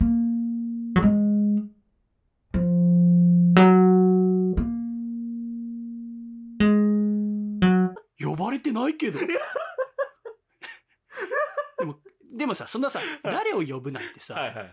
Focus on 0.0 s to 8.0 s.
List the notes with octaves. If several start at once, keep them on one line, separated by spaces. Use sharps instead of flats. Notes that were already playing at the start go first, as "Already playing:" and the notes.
A#3
F#3
G#3
F3
F#3
A#3
G#3
F#3